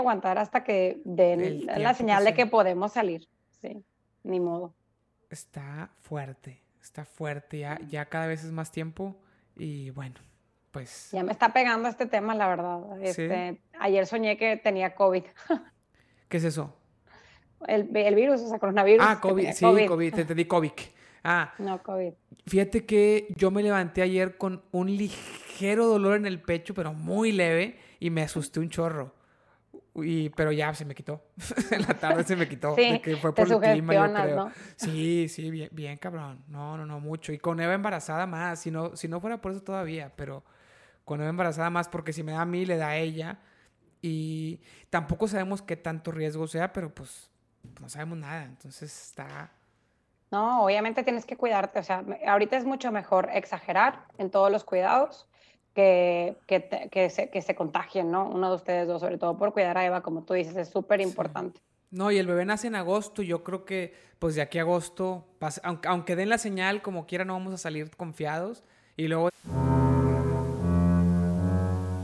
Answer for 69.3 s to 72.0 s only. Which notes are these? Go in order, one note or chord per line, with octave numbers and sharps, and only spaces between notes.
E2 C3
F2
F#2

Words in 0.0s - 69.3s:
aguantar hasta que den la tiempo que señal de que podemos salir, sí, ni modo. Está fuerte, está fuerte. Ya, ya cada vez es más tiempo y bueno, pues... Ya me está pegando este tema, la verdad. Sí. Este, ayer soñé que tenía COVID, ¿Qué es eso? el, el virus, o sea, coronavirus. Ah, COVID, sí, COVID, te entendí COVID. Ah, No, COVID. fíjate que yo me levanté ayer con un ligero dolor en el pecho, pero muy leve, y me asusté un chorro. Y, pero ya se me quitó. en la tarde se me quitó. Sí, de que fue por el clima, yo creo. ¿no? Sí, sí, bien, bien, cabrón. No, no, no, mucho. Y con Eva embarazada más. Si no, si no fuera por eso todavía, pero con Eva embarazada más, porque si me da a mí, le da a ella. Y tampoco sabemos qué tanto riesgo sea, pero pues no sabemos nada. Entonces está. No, obviamente tienes que cuidarte, o sea, ahorita es mucho mejor exagerar en todos los cuidados que, que, que se, que se contagien, ¿no? Uno de ustedes dos, sobre todo por cuidar a Eva, como tú dices, es súper importante. No, y el bebé nace en agosto. Yo creo que, pues de aquí a agosto, pas- aunque, aunque den la señal, como quiera, no vamos a salir confiados. Y luego